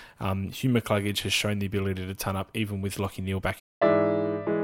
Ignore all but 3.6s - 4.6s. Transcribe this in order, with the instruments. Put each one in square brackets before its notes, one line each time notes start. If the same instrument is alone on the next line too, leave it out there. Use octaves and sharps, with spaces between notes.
[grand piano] G#2 E3 G#3 D5 E5
E3 G#3